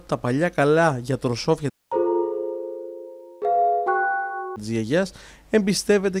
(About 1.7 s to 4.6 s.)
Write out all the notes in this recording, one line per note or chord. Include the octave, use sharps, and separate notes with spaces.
F4 G#4 A4 C5 A#5
G#4 B4 F5
F#4 G5 C#6 F#6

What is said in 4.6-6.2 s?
της γιαγιάς εμπιστεύεται